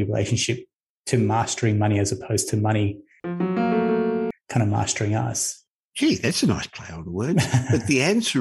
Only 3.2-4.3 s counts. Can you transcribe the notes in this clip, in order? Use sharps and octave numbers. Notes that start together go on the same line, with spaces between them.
F3
F#3
A#3
A3
A3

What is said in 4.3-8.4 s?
kind of mastering us? Gee, that's a nice play on the words. but the answer